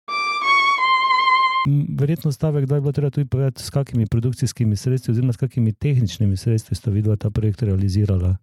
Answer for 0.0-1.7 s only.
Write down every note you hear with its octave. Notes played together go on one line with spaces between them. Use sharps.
D6
C#6
C6